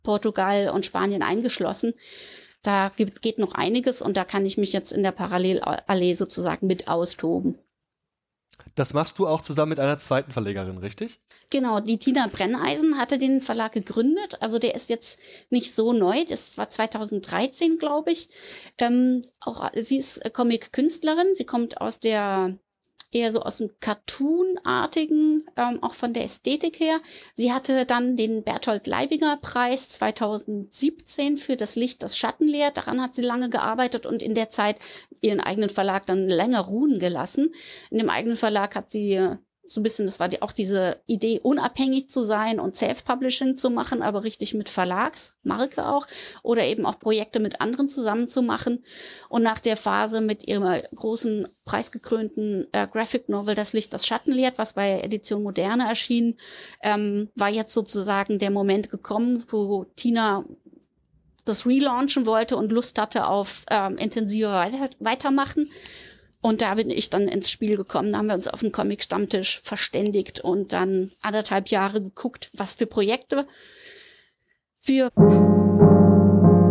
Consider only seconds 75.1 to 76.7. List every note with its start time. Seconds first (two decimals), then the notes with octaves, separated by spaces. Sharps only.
75.17 G2 F3 G#3
75.79 G2 F3 G#3
76.42 G2 F3 G#3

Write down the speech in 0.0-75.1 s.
Portugal und Spanien eingeschlossen. Da gibt, geht noch einiges und da kann ich mich jetzt in der Parallelallee sozusagen mit austoben. Das machst du auch zusammen mit einer zweiten Verlegerin, richtig? Genau, die Tina Brenneisen hatte den Verlag gegründet. Also der ist jetzt nicht so neu. Das war 2013, glaube ich. Ähm, auch sie ist Comic-Künstlerin. Sie kommt aus der eher so aus dem Cartoon-artigen, ähm, auch von der Ästhetik her. Sie hatte dann den Berthold Leibinger Preis 2017 für das Licht, das Schatten lehrt. Daran hat sie lange gearbeitet und in der Zeit ihren eigenen Verlag dann länger ruhen gelassen. In dem eigenen Verlag hat sie so ein bisschen, das war die, auch diese Idee, unabhängig zu sein und Self-Publishing zu machen, aber richtig mit Verlagsmarke auch oder eben auch Projekte mit anderen zusammen zu machen. Und nach der Phase mit ihrem großen preisgekrönten äh, Graphic Novel Das Licht, das Schatten lehrt, was bei Edition Moderne erschien, ähm, war jetzt sozusagen der Moment gekommen, wo Tina das relaunchen wollte und Lust hatte auf ähm, intensive Weiter Weitermachen. Und da bin ich dann ins Spiel gekommen. Da haben wir uns auf dem Comic-Stammtisch verständigt und dann anderthalb Jahre geguckt, was für Projekte für